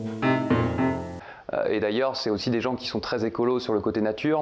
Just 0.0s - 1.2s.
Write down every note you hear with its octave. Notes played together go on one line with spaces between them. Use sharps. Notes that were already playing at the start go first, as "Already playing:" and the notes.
Already playing: A2 A#3
C3 D#4
F2 A#2
F2 C3